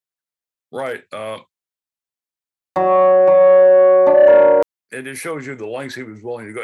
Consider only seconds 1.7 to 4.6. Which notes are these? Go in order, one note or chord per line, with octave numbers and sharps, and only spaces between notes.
F#3
F#3
D4
A#4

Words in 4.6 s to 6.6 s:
and it shows you the lengths he was willing to go.